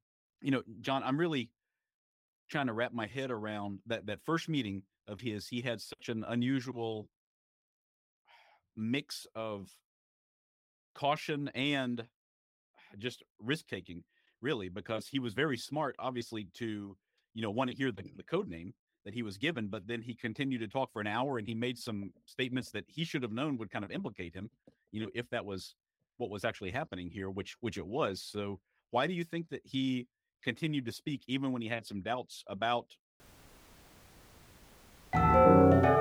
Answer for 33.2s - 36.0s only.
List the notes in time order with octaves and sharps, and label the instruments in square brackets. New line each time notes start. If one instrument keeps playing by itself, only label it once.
[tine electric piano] A1 D#2 B6 [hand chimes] F#5 A5 E6
[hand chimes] G4 C5
[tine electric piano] F#2 D#3 F#3
[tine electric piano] C3 [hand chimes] E5
[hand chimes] A4 E5 [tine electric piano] D5 F#5 G#5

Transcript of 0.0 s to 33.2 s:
You know, John, I'm really trying to wrap my head around that that first meeting of his. He had such an unusual mix of caution and just risk taking really because he was very smart obviously to you know want to hear the, the code name that he was given but then he continued to talk for an hour and he made some statements that he should have known would kind of implicate him you know if that was what was actually happening here which which it was so why do you think that he continued to speak even when he had some doubts about